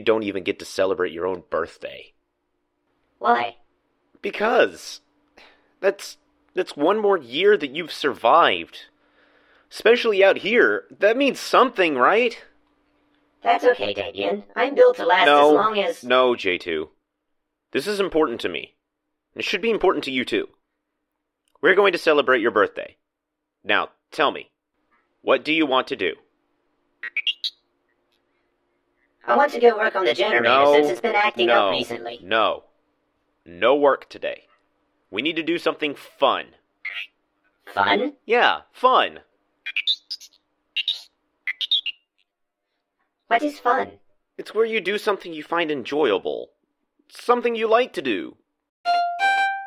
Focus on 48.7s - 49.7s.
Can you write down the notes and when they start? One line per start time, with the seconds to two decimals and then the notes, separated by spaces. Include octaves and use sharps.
48.86 F5
49.20 G5